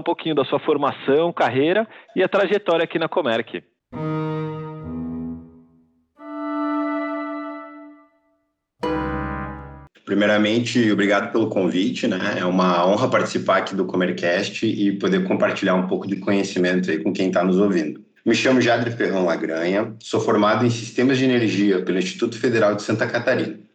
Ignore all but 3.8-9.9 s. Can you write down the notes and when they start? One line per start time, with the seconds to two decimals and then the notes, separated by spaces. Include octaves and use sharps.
3.94 D#3
4.81 E2
6.21 D4 E5
8.83 C#2 D#3 G3 G#3 B4